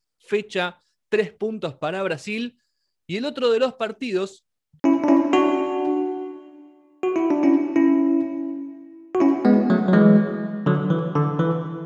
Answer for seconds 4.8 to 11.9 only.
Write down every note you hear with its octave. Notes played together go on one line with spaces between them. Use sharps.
C#4 E4
D4
C#4 E4
D4 F#4
F#4
E4
D4
C#4 E4
C#4 E4
F#4
C#4 E4
G#3 B3
F#3 A3
F#3
E3 G#3
D3 F#3
E3
D3
E3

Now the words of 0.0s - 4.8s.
fecha, tres puntos para Brasil. Y el otro de los partidos